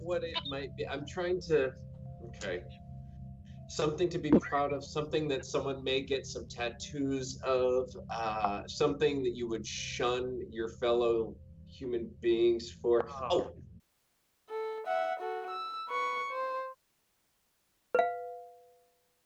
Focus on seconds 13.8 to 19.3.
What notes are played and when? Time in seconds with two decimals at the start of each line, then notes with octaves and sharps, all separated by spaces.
14.50 A4
14.87 E5 F#5
15.20 F#4 A4
15.51 E6
15.89 B4 C#6
16.31 C5
17.95 B4 F5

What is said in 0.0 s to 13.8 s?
what it might be. I'm trying to. Okay. Something to be proud of, something that someone may get some tattoos of, uh, something that you would shun your fellow human beings for. Oh,